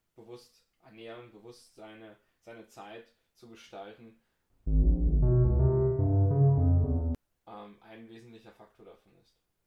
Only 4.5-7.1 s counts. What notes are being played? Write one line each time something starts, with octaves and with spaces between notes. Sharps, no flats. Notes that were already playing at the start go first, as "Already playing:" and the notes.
G#1
A#1
G1
B2
C#2
C3
G2
C#3
F2
E2